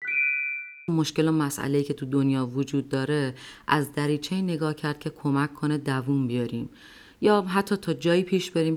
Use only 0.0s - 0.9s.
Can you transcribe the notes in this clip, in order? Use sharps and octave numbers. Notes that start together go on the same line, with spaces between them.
F#6 B6 D7 D#7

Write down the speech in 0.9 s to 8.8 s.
مشکل و مسئله که تو دنیا وجود داره از دریچه نگاه کرد که کمک کنه دووم بیاریم یا حتی تا جایی پیش بریم